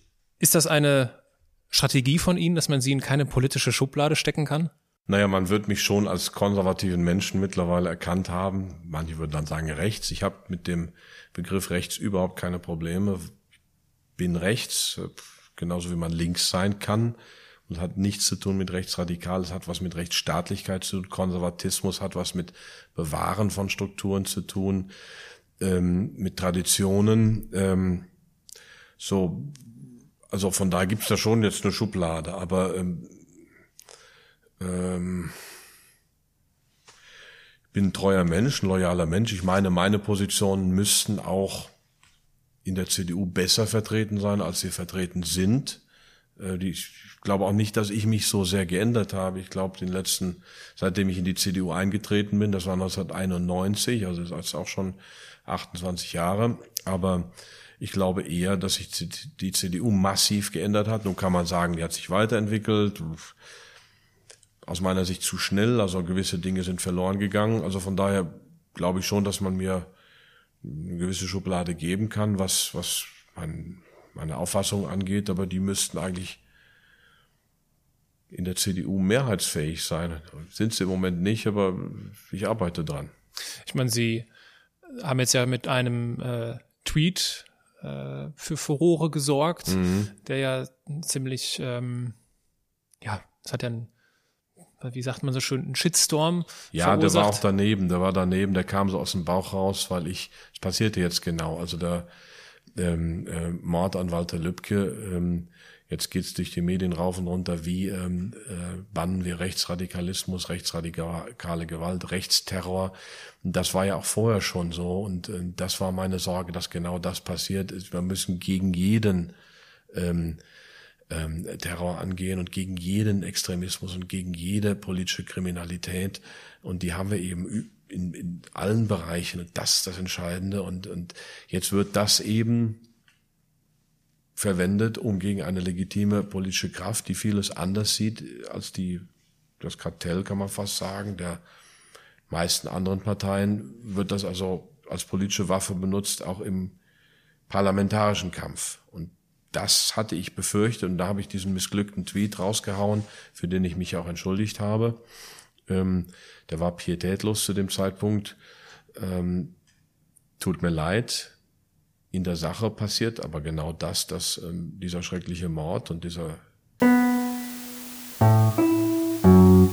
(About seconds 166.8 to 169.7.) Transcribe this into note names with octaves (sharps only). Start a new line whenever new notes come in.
B3
A2
E4
F#2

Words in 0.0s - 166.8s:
Ist das eine Strategie von Ihnen, dass man Sie in keine politische Schublade stecken kann? Naja, man wird mich schon als konservativen Menschen mittlerweile erkannt haben. Manche würden dann sagen rechts. Ich habe mit dem Begriff rechts überhaupt keine Probleme. Bin rechts, genauso wie man links sein kann. Und hat nichts zu tun mit rechtsradikal. Es hat was mit Rechtsstaatlichkeit zu tun. Konservatismus hat was mit Bewahren von Strukturen zu tun, ähm, mit Traditionen. Ähm, so also von da gibt's da schon jetzt eine Schublade, aber ähm, ähm, ich bin ein treuer Mensch, ein loyaler Mensch. Ich meine, meine Positionen müssten auch in der CDU besser vertreten sein, als sie vertreten sind. Äh, ich glaube auch nicht, dass ich mich so sehr geändert habe. Ich glaube, den letzten, seitdem ich in die CDU eingetreten bin, das war 1991, also das ist auch schon 28 Jahre, aber ich glaube eher, dass sich die CDU massiv geändert hat. Nun kann man sagen, die hat sich weiterentwickelt. Aus meiner Sicht zu schnell, also gewisse Dinge sind verloren gegangen. Also von daher glaube ich schon, dass man mir eine gewisse Schublade geben kann, was, was mein, meine Auffassung angeht, aber die müssten eigentlich in der CDU mehrheitsfähig sein. Sind sie im Moment nicht, aber ich arbeite dran. Ich meine, Sie haben jetzt ja mit einem äh, Tweet äh, für Furore gesorgt, mhm. der ja ziemlich, ähm, ja, es hat ja ein wie sagt man so schön, ein Shitstorm. Ja, verursacht. der war auch daneben, der war daneben, der kam so aus dem Bauch raus, weil ich, es passierte jetzt genau, also der ähm, äh, Mord an Walter Lübcke, ähm, Jetzt geht's durch die Medien rauf und runter, wie ähm, äh, bannen wir Rechtsradikalismus, rechtsradikale Gewalt, Rechtsterror. Das war ja auch vorher schon so und äh, das war meine Sorge, dass genau das passiert ist. Wir müssen gegen jeden ähm, ähm, Terror angehen und gegen jeden Extremismus und gegen jede politische Kriminalität. Und die haben wir eben in, in allen Bereichen. Und das ist das Entscheidende. Und, und jetzt wird das eben verwendet, um gegen eine legitime politische Kraft, die vieles anders sieht als die, das Kartell kann man fast sagen, der meisten anderen Parteien, wird das also als politische Waffe benutzt, auch im parlamentarischen Kampf. Das hatte ich befürchtet und da habe ich diesen missglückten Tweet rausgehauen, für den ich mich auch entschuldigt habe. Ähm, der war pietätlos zu dem Zeitpunkt. Ähm, tut mir leid, in der Sache passiert, aber genau das, dass ähm, dieser schreckliche Mord und dieser